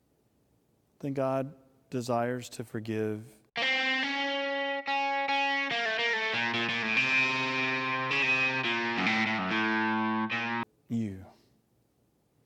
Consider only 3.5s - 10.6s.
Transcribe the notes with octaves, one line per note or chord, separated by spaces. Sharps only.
A#3
C4
C#4
C#4
C#4
A#3
A3
A#3
A3
A#2
A#2
A#2
A2
C3
C#3
C3
A#2
F#2
A2
A2
F#2
A2
A#2